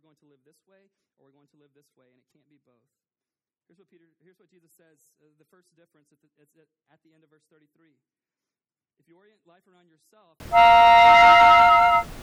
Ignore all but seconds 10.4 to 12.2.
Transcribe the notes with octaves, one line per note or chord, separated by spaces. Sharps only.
F5 A#5 E6